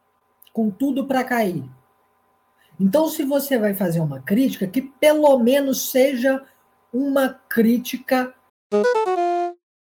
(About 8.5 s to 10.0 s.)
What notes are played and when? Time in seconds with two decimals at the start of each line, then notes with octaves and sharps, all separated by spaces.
8.73 G#3
8.84 B4
8.94 A4
9.05 F#4
9.16 F4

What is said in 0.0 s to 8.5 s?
Com tudo para cair. Então, se você vai fazer uma crítica, que pelo menos seja uma crítica